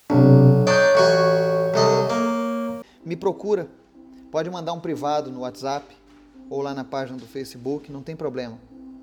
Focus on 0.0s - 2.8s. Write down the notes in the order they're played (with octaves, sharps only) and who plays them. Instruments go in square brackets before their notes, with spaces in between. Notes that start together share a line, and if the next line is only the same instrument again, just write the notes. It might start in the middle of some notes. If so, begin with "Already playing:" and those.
[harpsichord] B1 [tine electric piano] C3 C4 D4
[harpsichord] D4 D#4 G5 [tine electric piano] C#5 C#6 G6
[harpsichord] A1 F#4 G#5
C2 D3 D#5
A#3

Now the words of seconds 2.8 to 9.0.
me procura. Pode mandar um privado no WhatsApp ou lá na página do Facebook, não tem problema.